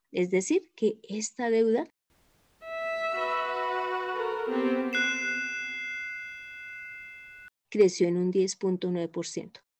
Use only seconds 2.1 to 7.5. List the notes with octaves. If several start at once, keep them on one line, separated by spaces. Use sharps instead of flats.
E5
F#4 B4
A4 A#4
B3 C4 G4
F#6 C7 E7